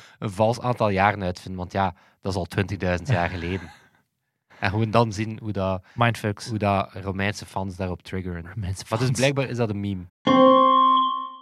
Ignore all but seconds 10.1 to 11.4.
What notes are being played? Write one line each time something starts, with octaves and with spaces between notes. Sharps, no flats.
C4 C6 C#6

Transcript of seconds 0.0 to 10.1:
een vals aantal jaren uitvinden, want ja, dat is al 20.000 jaar geleden. En gewoon dan zien hoe dat, Mindfucks. hoe dat Romeinse fans daarop triggeren. Romeinse Maar dus fans. blijkbaar is dat een meme.